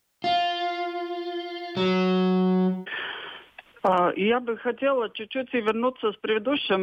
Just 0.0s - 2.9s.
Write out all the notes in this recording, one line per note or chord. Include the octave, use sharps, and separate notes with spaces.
F4
F#3